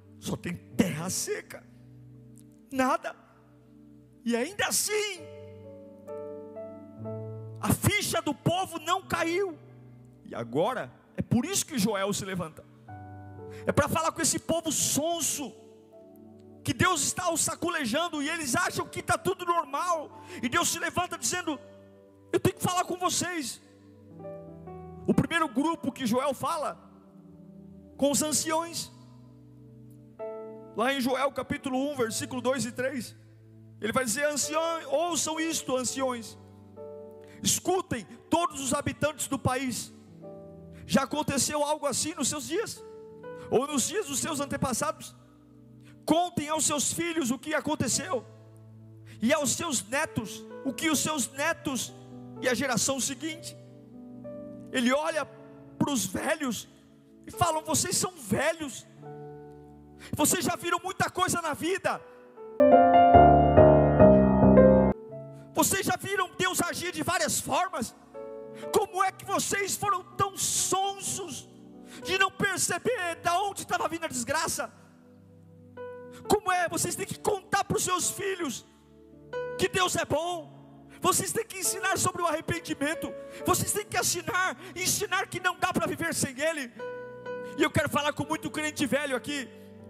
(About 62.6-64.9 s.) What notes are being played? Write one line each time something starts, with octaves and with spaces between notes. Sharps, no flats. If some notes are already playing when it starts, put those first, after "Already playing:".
Already playing: C4 D5
C4 F5
F5
D2 F5
D2 D#5
C2 D#5
C2
C5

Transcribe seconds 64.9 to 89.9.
vocês já viram Deus agir de várias formas. Como é que vocês foram tão sonsos de não perceber da onde estava vindo a desgraça? Como é? Vocês têm que contar para os seus filhos que Deus é bom. Vocês têm que ensinar sobre o arrependimento. Vocês têm que ensinar, ensinar que não dá para viver sem Ele. E eu quero falar com muito crente velho aqui.